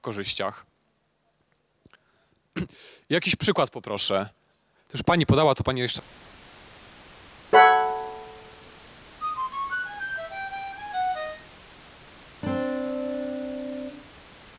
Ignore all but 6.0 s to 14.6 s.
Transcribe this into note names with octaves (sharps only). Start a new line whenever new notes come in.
A4 C#5 F#5 B5
D#6
C6
C#6
F#6
G#5
G6
E5
G5
G5
G#5
F#5
D#5
C4 D4